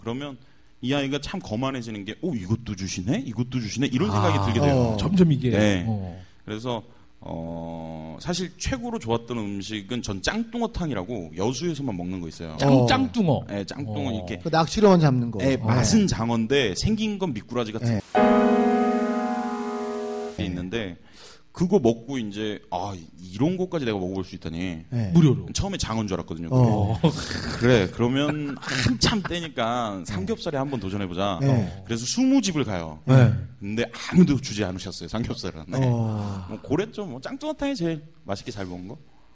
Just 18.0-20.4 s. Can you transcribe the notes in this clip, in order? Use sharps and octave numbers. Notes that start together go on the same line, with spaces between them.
G#3 A#3 B3 G#4 D#5 F#5